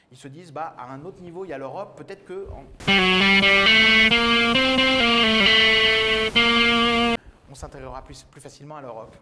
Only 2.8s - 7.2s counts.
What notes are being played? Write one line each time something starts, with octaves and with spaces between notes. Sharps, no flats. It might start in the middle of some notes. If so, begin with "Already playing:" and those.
G3
F#3
G3
G3
A3
A#3
C4
C4
A#3
A3
G3
A3
A#3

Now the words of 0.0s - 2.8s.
ils se disent, bah, à un autre niveau, il y a l'Europe, peut-être que